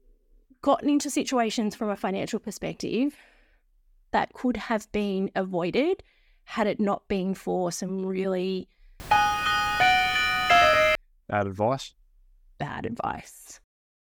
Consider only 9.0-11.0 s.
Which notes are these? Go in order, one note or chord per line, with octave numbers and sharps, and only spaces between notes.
G#5 D#6 F#6 A#6 D#7 G7
D#6 F#6 A#6 D#7 G7
F#5 A6 D7 F#7
A6 D7 F#7
F5 E6 G#6 C7 E7 G7
D#5
D#5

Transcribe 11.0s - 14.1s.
bad advice. Bad advice.